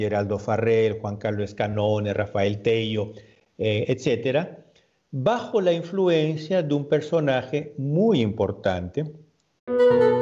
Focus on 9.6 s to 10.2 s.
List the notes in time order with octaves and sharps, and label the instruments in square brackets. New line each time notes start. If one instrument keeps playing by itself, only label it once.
[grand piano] B3
[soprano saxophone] B4
[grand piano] B2 [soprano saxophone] A#4
[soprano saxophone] A4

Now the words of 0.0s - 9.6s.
Geraldo Farrell, Juan Carlos Escanone, Rafael Tello, eh, etcétera, bajo la influencia de un personaje muy importante,